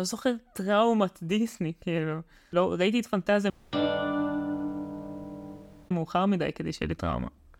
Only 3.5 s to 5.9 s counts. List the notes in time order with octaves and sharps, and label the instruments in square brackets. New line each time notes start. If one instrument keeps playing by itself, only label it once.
[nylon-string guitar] G2 D3 D#3 [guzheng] D4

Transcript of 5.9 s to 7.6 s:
מאוחר מדי כדי שיהיה לי טראומה.